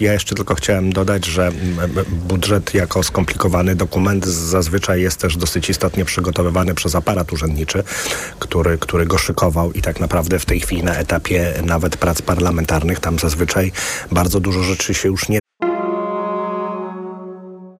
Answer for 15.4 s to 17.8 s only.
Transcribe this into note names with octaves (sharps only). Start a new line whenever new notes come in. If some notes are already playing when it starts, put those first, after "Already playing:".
F#3 G#3 F4